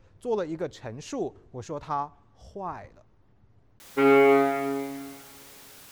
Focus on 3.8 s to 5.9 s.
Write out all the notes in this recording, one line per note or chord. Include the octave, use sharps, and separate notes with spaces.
C#3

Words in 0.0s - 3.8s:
做了一个陈述，我说它坏了。